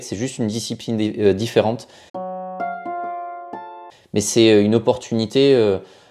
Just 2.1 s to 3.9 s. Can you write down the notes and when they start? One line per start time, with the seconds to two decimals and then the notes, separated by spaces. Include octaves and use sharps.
2.14 F#3
2.60 F5
2.85 F4
3.04 D6
3.53 A5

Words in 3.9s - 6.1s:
mais c'est euh, une opportunité euh,